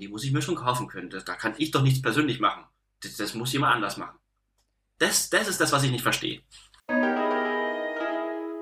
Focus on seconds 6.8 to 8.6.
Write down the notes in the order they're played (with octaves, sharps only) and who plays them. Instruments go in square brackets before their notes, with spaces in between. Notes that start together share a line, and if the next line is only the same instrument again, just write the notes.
[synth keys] B3 D#4 [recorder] C#5
[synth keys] G4 A#4
[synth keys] E4 G#4 [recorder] D#5
[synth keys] G4 A#4
E4 G#4
A#4
E4 G#4